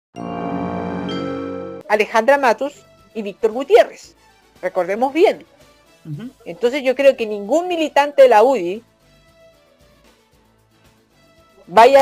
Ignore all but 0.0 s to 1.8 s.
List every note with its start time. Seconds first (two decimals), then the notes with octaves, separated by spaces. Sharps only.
0.16 A#1 F#2 C#3 F5 G5 C#6
1.09 E4 A#4 C5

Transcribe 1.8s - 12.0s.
Alejandra Matus y Víctor Gutiérrez. Recordemos bien. Entonces yo creo que ningún militante de la UDI vaya